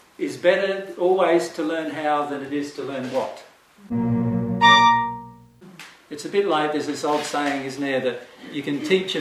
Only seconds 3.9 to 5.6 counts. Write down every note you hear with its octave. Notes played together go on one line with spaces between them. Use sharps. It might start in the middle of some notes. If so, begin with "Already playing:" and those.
Already playing: B1 A#2 F#3 A#3
A#5 D6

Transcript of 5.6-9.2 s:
It's a bit like there's this old saying, isn't there, that you can teach a